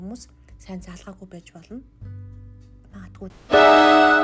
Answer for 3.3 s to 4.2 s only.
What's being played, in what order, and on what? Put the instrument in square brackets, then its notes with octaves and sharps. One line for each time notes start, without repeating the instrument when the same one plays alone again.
[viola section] D#4 E5 [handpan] G#4 [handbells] D5 [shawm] F#5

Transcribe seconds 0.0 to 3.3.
хүмүүс сайн заалгаагүй байж болно. Магадгүй